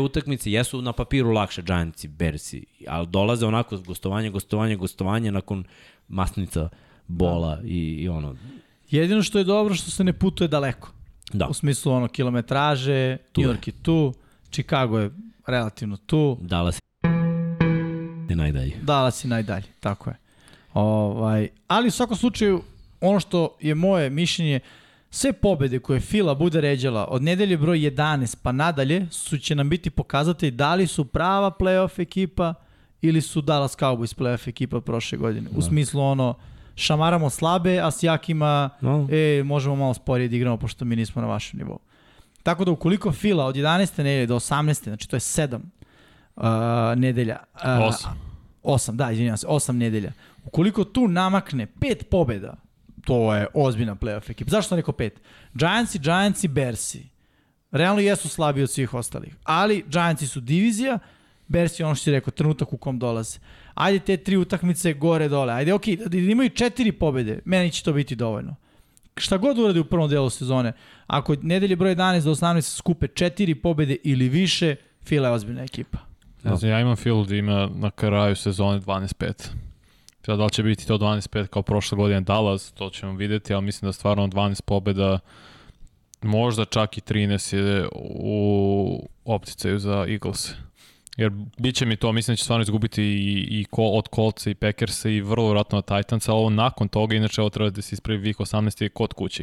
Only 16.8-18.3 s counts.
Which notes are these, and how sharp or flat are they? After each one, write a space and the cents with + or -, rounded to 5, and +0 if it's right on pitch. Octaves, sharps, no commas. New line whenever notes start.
E3 +25
E3 -10